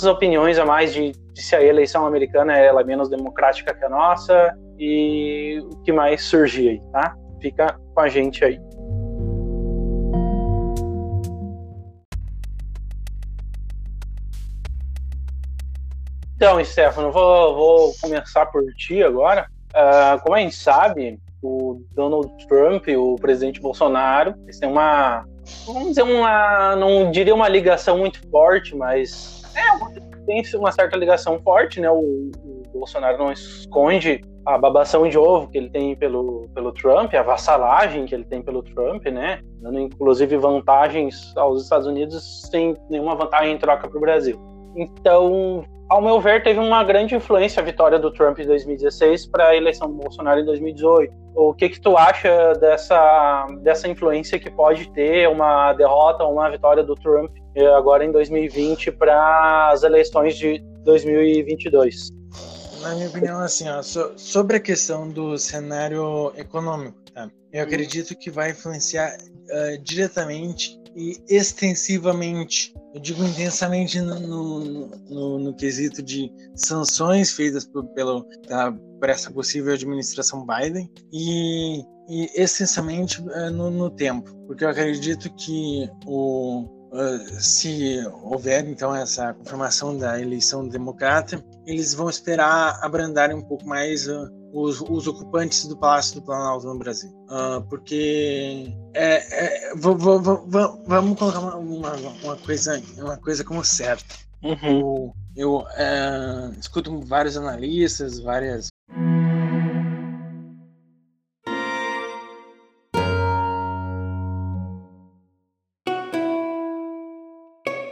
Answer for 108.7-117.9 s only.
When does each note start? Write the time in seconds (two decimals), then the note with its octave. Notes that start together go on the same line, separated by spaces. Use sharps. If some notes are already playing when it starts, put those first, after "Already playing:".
108.92 E3 B3
111.47 A3 A#3 C#4 F4 A#4 C5 A#5 D6
112.94 F#2 A#4
115.87 F#4
116.14 E4
117.67 C#5